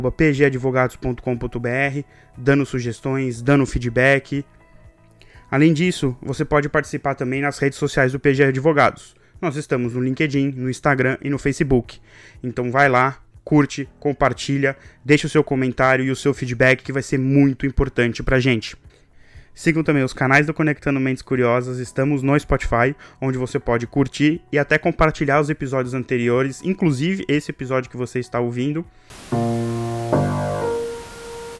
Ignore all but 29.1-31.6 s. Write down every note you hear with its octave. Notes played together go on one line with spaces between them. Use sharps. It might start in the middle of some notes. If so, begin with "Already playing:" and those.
A#2
G1
A#4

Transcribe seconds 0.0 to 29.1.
pgadvogados.com.br, dando sugestões, dando feedback, Além disso, você pode participar também nas redes sociais do PG Advogados. Nós estamos no LinkedIn, no Instagram e no Facebook. Então vai lá, curte, compartilha, deixa o seu comentário e o seu feedback que vai ser muito importante pra gente. Sigam também os canais do Conectando Mentes Curiosas, estamos no Spotify, onde você pode curtir e até compartilhar os episódios anteriores, inclusive esse episódio que você está ouvindo.